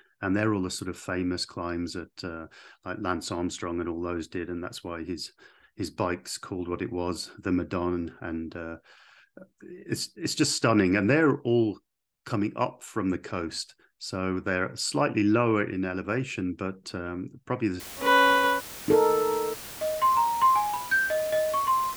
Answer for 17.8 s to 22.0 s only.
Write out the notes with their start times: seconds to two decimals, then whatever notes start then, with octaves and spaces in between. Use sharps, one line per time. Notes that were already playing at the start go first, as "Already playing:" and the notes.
18.00 C#4 B4
18.88 D#4 A4 A#4
19.81 D#5
20.02 C6
20.17 A#5
20.42 C6
20.56 G#5
20.74 B5
20.91 G6
21.10 D#5
21.32 D#5
21.54 C#6
21.67 C6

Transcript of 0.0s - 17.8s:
and they're all the sort of famous climbs that uh, like Lance Armstrong and all those did, and that's why his his bike's called what it was, the Madone, and uh, it's it's just stunning. And they're all coming up from the coast, so they're slightly lower in elevation, but um, probably the